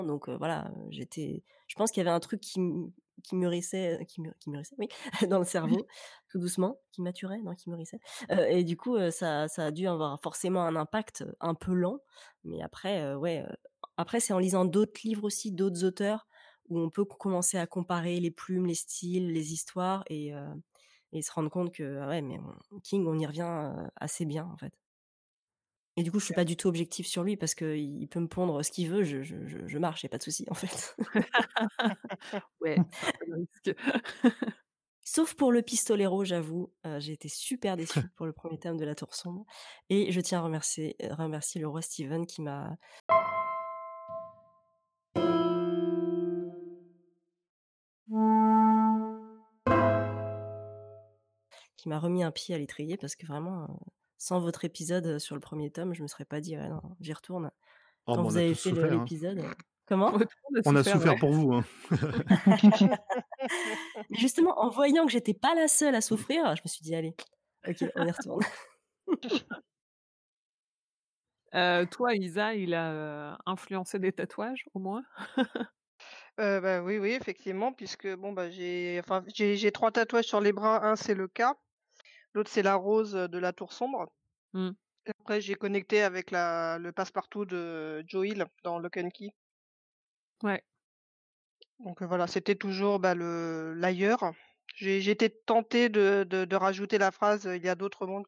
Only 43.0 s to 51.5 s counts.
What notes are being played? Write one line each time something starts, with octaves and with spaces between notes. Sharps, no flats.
E5 C6
F3 E4
A3
G#2 B3 E4 G#4 C5 C#5 E5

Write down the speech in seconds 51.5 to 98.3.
qui m'a remis un pied à l'étrier parce que vraiment, heu, sans votre épisode, sur le 1er tome, je me serais pas dit: «Ouais, non, j'y retourne». Oh, Quand on vous a avez fait hein. l'épisode, comment? On a souffert, souffert ouais. pour vous, hein. Mais justement, en voyant que j'étais pas la seule à souffrir, je me suis dit: «Allez, OK, on y retourne». Heu, toi, Isa, il a, heu, influencé des tatouages, au moins? Heu, bah, oui, oui, effectivement, puisque bon, bah, j'ai enfin, j'ai j'ai 3 tatouages sur les bras. Un, c'est le K, l'autre, c'est la rose, de La Tour Sombre Mmh. après, j'ai connecté avec la le passe-partout de Joe Hill dans Lock and Key. Ouais. Donc voilà, c'était toujours, bah, le l'ailleurs. J'ai j'ai été tentée de de de rajouter la phrase, «Il y a d'autres mondes